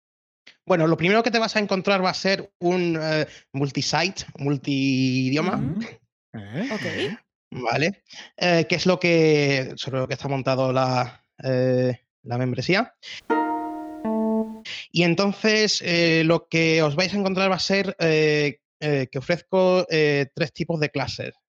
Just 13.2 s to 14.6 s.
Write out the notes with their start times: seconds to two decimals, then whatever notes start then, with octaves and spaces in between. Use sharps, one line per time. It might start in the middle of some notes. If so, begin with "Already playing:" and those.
13.30 D#4 F4 A#4
14.05 A3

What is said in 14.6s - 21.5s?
Y entonces eh, lo que os vais a encontrar va a ser eh, eh, que ofrezco eh, tres tipos de clases.